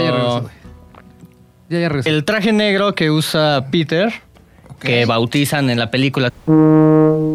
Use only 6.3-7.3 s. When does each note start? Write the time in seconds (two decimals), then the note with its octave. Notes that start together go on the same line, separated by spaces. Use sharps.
6.49 D#3